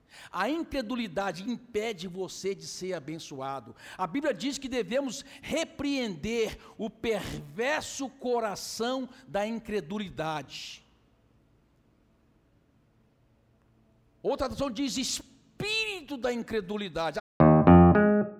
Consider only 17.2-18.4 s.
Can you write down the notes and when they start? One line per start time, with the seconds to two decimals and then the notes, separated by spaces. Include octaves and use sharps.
17.40 D#2
17.67 F2
17.95 G#3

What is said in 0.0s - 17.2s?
A incredulidade impede você de ser abençoado. A Bíblia diz que devemos repreender o perverso coração da incredulidade. Outra tradução diz espírito da incredulidade.